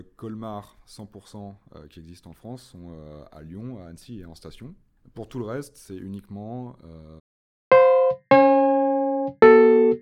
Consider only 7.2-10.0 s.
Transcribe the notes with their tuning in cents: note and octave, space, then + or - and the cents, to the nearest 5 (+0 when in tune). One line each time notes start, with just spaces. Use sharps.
C5 -5 F5 +25 B5 +35
C#4 +5 C#5 -45 G#5 -25
B3 -45 F#4 +35 A4 +10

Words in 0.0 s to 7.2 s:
Colmar 100% qui existent en France sont à Lyon, à Annecy et en station. Pour tout le reste, c'est uniquement